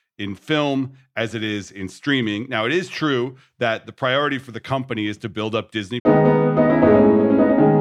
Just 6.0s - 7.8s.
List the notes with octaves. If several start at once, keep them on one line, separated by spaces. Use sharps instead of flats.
D#3 G#3 B3 D#4
B3
B3 D#4
C#4 E4
A2 G#3 B3 D#4
C#4
C#4
C#4
B3 D#4
C#4
D#3 G#3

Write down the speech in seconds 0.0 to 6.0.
in film as it is in streaming. Now, it is true that the priority for the company is to build up Disney